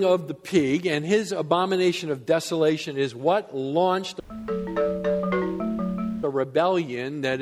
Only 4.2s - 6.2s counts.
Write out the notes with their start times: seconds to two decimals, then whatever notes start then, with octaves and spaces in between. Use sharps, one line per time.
4.30 A3
4.48 F#3 A4
4.67 E4
4.76 A4 D5
4.86 F#3
5.04 F#3 A4 D5
5.23 F#3
5.32 F#4 B4
5.42 E4
5.60 A3
5.79 F#3
5.98 A3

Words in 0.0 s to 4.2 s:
of the pig and his abomination of desolation is what launched